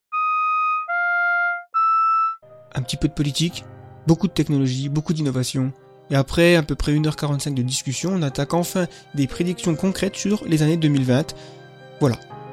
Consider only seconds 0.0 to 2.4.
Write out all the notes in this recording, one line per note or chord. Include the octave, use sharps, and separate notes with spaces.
D#6
F5
E6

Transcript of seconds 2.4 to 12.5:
un petit peu de politique, beaucoup de technologie, beaucoup d'innovation, et après à peu près 1h45 de discussion, on attaque enfin des prédictions concrètes sur les années 2020. Voilà,